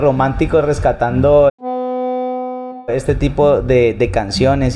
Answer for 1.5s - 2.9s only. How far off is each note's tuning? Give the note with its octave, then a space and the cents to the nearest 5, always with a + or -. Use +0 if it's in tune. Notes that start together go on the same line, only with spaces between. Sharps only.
B3 +40